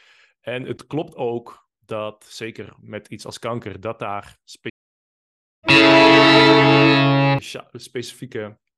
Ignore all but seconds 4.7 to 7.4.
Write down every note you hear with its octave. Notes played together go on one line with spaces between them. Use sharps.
C#3 E4 A4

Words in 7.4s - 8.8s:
specifieke